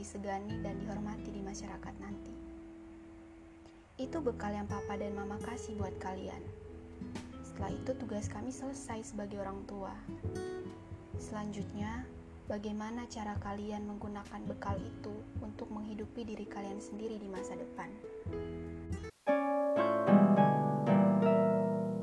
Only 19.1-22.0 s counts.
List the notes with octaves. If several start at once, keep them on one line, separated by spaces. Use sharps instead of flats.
C#4 D5 G#5
A2 E4 F4 C#6 G6
B2 E3 G3 G#3
D3 G#5
A#2 E3 G3
A#4 E5